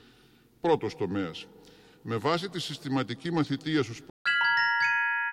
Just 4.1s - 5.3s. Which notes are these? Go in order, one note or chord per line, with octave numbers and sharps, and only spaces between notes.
F6 G#6 B6 E7 F#7
A#5 G#6
A#5 A#6
G#6 C#7 D#7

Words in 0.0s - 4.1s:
Πρώτος τομέας. Με βάση τη συστηματική μαθητεία